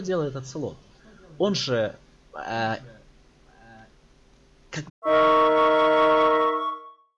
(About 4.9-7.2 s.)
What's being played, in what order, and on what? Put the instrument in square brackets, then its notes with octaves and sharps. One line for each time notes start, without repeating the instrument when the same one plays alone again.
[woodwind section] D#4 A#4 E5 C#6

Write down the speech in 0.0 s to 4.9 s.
делает Ацелот? Он же... Э, как